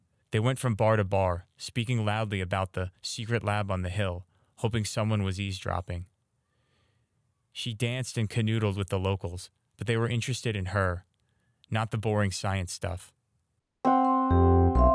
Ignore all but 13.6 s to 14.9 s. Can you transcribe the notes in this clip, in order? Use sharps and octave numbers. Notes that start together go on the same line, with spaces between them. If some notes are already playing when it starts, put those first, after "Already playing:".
C4 F#5
C6
F2 G4
B1 E5 F5 C6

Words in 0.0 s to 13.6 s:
They went from bar to bar, speaking loudly about the secret lab on the hill, hoping someone was eavesdropping. She danced and canoodled with the locals, but they were interested in her, not the boring science stuff.